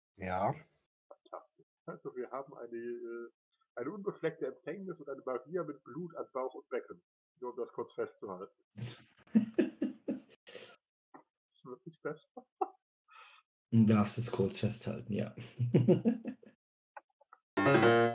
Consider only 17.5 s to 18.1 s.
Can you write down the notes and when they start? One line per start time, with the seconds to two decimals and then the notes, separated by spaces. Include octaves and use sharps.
17.57 G2
17.66 C#3
17.74 A2
17.83 A#2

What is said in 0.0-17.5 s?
Ja. Fantastisch. Also wir haben eine, äh, eine unbefleckte Empfängnis und eine Maria mit Blut an Bauch und Becken. Nur um das kurz festzuhalten. Das wird nicht besser. du darfst es kurz festhalten, ja.